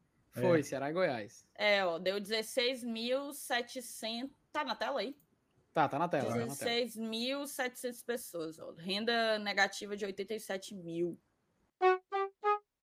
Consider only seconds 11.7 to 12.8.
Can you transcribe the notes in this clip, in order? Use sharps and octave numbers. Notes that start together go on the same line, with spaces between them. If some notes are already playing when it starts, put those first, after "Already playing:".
F#4
G4
G#4